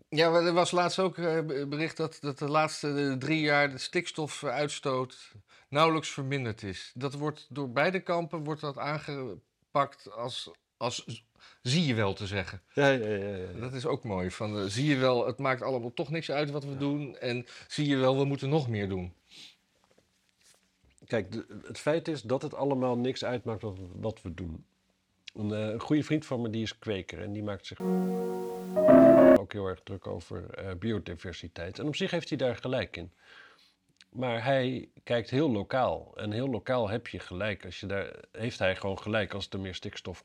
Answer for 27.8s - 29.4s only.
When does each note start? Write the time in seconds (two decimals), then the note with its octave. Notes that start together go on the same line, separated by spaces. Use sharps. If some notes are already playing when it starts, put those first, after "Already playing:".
Already playing: F#3 A#3
28.76 D#5
28.88 C3 E3 A3 C4 F4 D5 E5
29.17 C#5 D#5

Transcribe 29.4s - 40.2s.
ook heel erg druk over eh, biodiversiteit. En op zich heeft hij daar gelijk in. Maar hij kijkt heel lokaal. En heel lokaal heb je gelijk. Als je daar, heeft hij gewoon gelijk als er meer stikstof